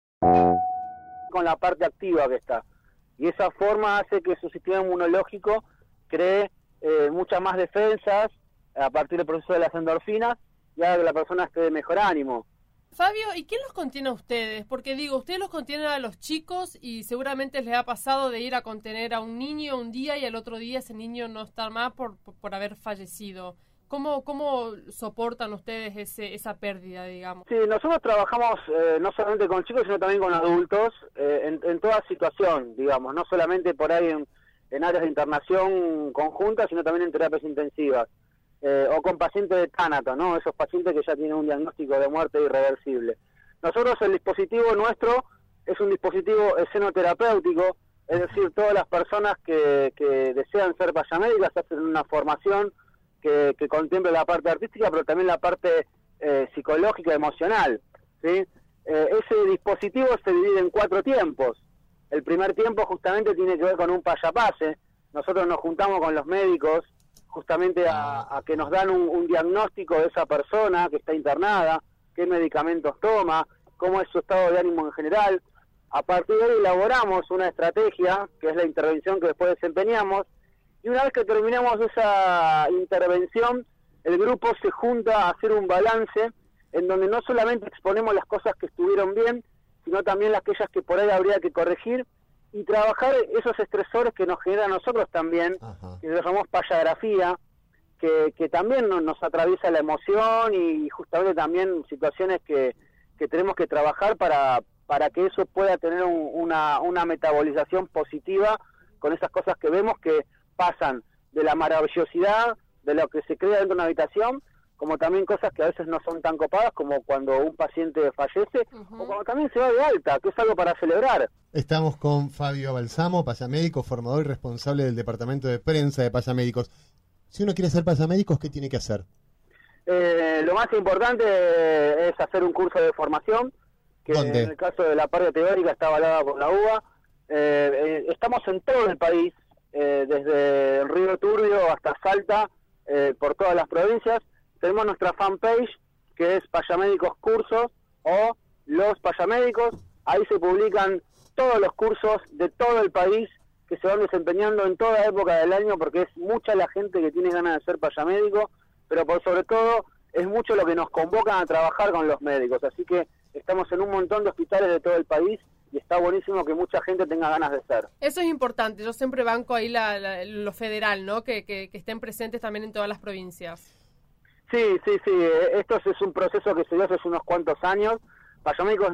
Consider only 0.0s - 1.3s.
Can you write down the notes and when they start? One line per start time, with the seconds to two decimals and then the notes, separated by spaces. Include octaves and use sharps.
0.22 F2 F#5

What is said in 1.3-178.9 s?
con la parte activa que está. Y esa forma hace que su sistema inmunológico cree eh, muchas más defensas a partir del proceso de las endorfinas y haga que la persona esté de mejor ánimo. Fabio, ¿y quién los contiene a ustedes? Porque digo, ustedes los contienen a los chicos y seguramente les ha pasado de ir a contener a un niño un día y al otro día ese niño no estar más por, por, por haber fallecido. ¿Cómo, ¿Cómo soportan ustedes ese, esa pérdida, digamos? Sí, nosotros trabajamos eh, no solamente con chicos, sino también con adultos, eh, en, en toda situación, digamos, no solamente por ahí en, en áreas de internación conjunta, sino también en terapias intensivas, eh, o con pacientes de tánato, ¿no? Esos pacientes que ya tienen un diagnóstico de muerte irreversible. Nosotros el dispositivo nuestro es un dispositivo escenoterapéutico, es decir, todas las personas que, que desean ser payamédicas hacen una formación que, que contemple la parte artística, pero también la parte eh, psicológica, emocional. ¿sí? Eh, ese dispositivo se divide en cuatro tiempos. El primer tiempo justamente tiene que ver con un payapase. Nosotros nos juntamos con los médicos justamente a, a que nos dan un, un diagnóstico de esa persona que está internada, qué medicamentos toma, cómo es su estado de ánimo en general. A partir de ahí elaboramos una estrategia, que es la intervención que después desempeñamos, y una vez que terminamos esa intervención, el grupo se junta a hacer un balance en donde no solamente exponemos las cosas que estuvieron bien, sino también las aquellas que por ahí habría que corregir y trabajar esos estresores que nos generan a nosotros también, Ajá. que llamamos payografía, que, que también no- nos atraviesa la emoción y justamente también situaciones que, que tenemos que trabajar para, para que eso pueda tener un- una, una metabolización positiva con esas cosas que vemos que pasan de la maravillosidad de lo que se crea dentro de una habitación, como también cosas que a veces no son tan copadas, como cuando un paciente fallece, o cuando también se va de alta, que es algo para celebrar. Estamos con Fabio Balsamo, payamédico, formador y responsable del departamento de prensa de payamédicos. Si uno quiere ser payamédicos, ¿qué tiene que hacer? Eh, lo más importante es hacer un curso de formación, que ¿Dónde? en el caso de la parte teórica está avalada por la UBA. Eh, eh, estamos en todo el país, eh, desde el Río Turbio hasta Salta, eh, por todas las provincias. Tenemos nuestra fanpage, que es Payamédicos Cursos o Los Payamédicos. Ahí se publican todos los cursos de todo el país que se van desempeñando en toda época del año, porque es mucha la gente que tiene ganas de ser payamédico, pero por sobre todo es mucho lo que nos convocan a trabajar con los médicos. Así que estamos en un montón de hospitales de todo el país y está buenísimo que mucha gente tenga ganas de ser. Eso es importante. Yo siempre banco ahí la, la- lo federal, ¿no? Que, que, que estén presentes también en todas las provincias. Sí, sí, sí. Esto es un proceso que se dio hace unos cuantos años. Payamédicos